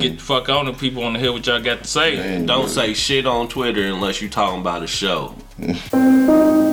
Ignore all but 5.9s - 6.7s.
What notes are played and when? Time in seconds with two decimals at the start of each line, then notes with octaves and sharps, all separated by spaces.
5.93 C4
6.28 D#4